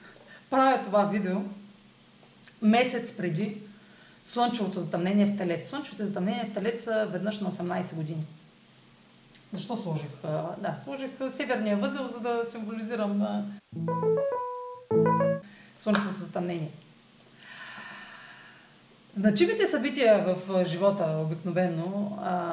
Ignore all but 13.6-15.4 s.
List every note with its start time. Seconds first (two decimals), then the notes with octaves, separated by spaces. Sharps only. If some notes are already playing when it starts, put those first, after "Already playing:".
13.72 A2 E3
13.88 B4
14.03 A4
14.17 C#5
14.32 B4
14.91 A2 E3 A4
15.06 B4
15.20 C#5